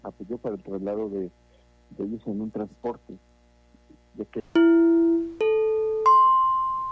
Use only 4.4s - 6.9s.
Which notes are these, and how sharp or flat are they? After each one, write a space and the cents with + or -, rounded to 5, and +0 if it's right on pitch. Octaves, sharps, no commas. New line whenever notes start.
E4 +20
A4 -10
C6 +5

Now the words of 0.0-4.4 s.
apoyó para el traslado de, ellos en un transporte, de que